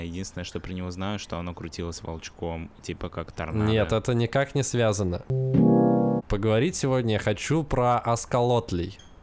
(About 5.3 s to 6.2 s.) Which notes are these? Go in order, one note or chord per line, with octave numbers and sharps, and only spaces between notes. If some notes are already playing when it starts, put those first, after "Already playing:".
Already playing: C3
E3 G3 A#3 C#4